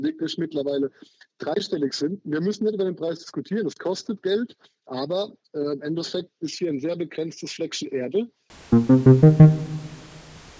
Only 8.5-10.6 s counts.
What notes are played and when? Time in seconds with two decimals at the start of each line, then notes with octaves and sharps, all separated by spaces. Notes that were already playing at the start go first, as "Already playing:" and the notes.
8.72 A#2
8.89 C3
9.06 C3
9.23 D#3
9.40 D#3